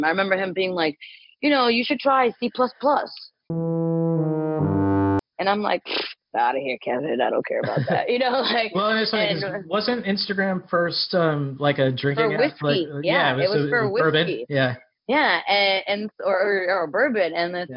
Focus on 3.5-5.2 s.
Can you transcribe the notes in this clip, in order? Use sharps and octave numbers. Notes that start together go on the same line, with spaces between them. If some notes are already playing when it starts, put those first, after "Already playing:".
Already playing: E3
D#3
G2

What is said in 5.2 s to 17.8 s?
And I'm like, out of here, Kevin. I don't care about that. You know, like. well, and it's like, and, wasn't Instagram first um like a drinking for whiskey? Like, yeah, yeah, it was, it was a, for whiskey. Bourbon. Yeah. Yeah, and, and or, or, or bourbon, and it's yeah.